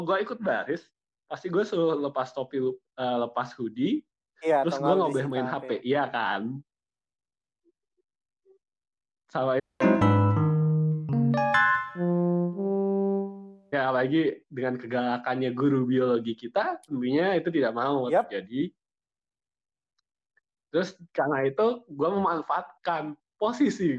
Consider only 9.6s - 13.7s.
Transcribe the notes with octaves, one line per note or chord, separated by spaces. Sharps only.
F#3 G#3 C4 D#4 E4 C5
G#2 D4 B4 B5 E6
D#3
C#3 A#3
D5 G#5
C6 E6 F#6 G#6 A6
F3
G3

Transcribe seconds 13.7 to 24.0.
ya lagi dengan kegalakannya guru biologi kita, tentunya itu tidak mau Yap. terjadi. Terus karena itu gue memanfaatkan posisi